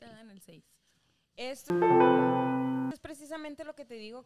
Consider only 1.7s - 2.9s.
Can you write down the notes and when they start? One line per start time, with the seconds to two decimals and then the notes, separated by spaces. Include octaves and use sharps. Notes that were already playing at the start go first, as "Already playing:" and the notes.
Already playing: F3
1.82 A4
1.90 C3
2.00 B4
2.19 C3